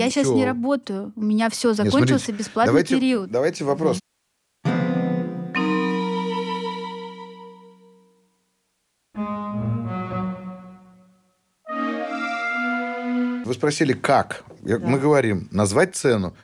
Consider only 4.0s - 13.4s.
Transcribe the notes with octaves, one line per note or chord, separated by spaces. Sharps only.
D3 F3 G#3 B3 C4
F#3 C4 D#4 A#4 B5
G#3
A#2
F#3
A#3 C#4 D#4 D#5
F5 D6 E6
B3